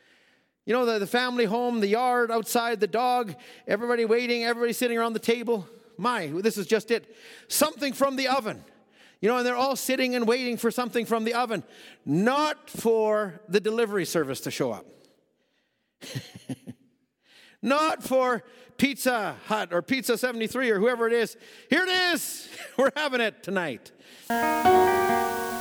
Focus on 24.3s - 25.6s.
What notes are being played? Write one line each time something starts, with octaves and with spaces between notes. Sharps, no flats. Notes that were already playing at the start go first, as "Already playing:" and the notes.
Already playing: A#3
D#4
A#3 F#4
G4
A#3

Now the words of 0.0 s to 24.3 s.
You know, the, the family home, the yard outside, the dog, everybody waiting, everybody sitting around the table. My, this is just it. Something from the oven. You know, and they're all sitting and waiting for something from the oven, not for the delivery service to show up. not for Pizza Hut or Pizza 73 or whoever it is. Here it is. We're having it tonight.